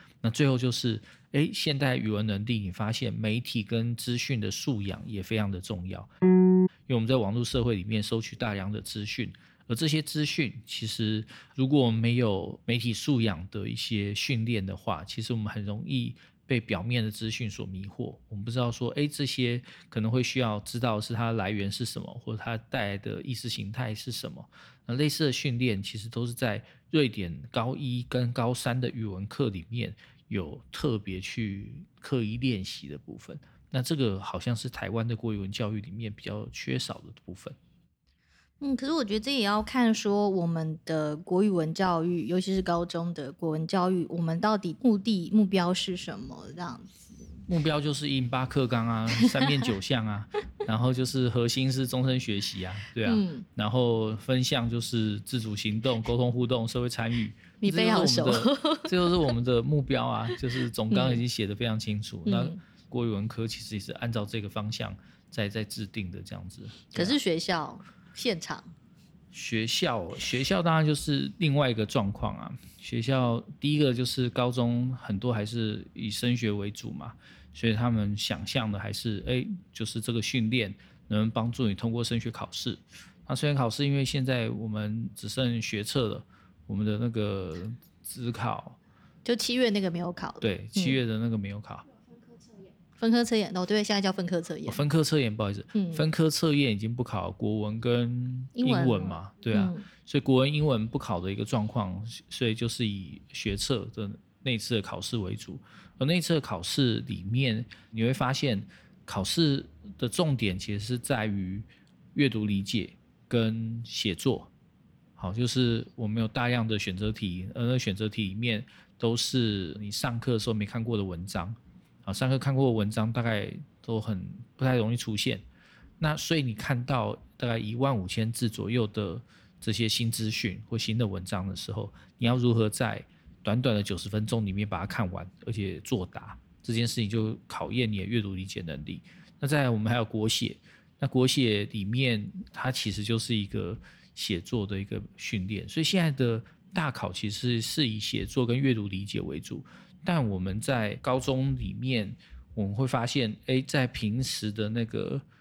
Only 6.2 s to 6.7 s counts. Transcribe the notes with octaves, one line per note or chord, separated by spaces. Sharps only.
F#3